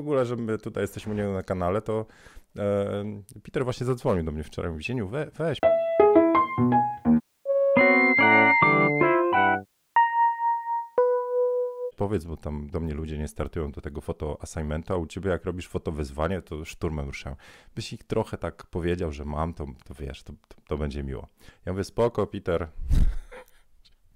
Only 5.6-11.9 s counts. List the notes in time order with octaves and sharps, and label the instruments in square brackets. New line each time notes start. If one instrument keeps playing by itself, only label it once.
[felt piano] E5
G#4
E4
C6
B2
G#5
D#2
[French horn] C#5
[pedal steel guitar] B3 C4 F#4 [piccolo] C7
[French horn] A2 [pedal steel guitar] C#4 D5 F#5 [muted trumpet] A#5
[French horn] D3 [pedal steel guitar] E3 G3 D6
[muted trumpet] E4 [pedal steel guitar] F4 C5
[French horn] G2 [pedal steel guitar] E4 G5 B5 [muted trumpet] F#5
[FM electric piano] A#5
B4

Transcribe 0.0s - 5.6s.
ogóle że my tutaj jesteśmy u niego na kanale, to e, Peter właśnie zadzwonił do mnie wczoraj. Mówi, Zieniu, we, weź